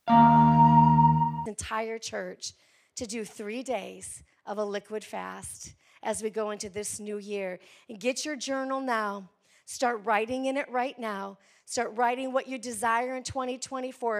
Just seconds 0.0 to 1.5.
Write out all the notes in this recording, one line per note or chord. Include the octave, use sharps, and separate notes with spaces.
D#2 A#3 F5 A#5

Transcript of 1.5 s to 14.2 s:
entire church to do three days of a liquid fast as we go into this new year. And get your journal now. Start writing in it right now. Start writing what you desire in 2024.